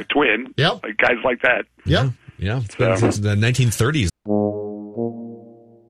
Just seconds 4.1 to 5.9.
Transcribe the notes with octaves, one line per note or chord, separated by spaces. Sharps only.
G#2
A#2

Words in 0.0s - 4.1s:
a twin. Yep. Like guys like that. Yep. Yeah, it's been since the 1930s